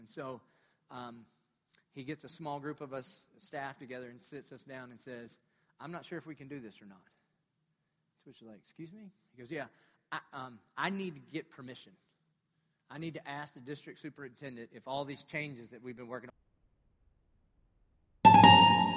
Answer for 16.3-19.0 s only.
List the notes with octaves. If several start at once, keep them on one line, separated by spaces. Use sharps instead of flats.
A5
G#5
A#5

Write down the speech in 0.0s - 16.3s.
And so um, he gets a small group of us, staff together, and sits us down and says, I'm not sure if we can do this or not. To which like, Excuse me? He goes, Yeah, I, um, I need to get permission. I need to ask the district superintendent if all these changes that we've been working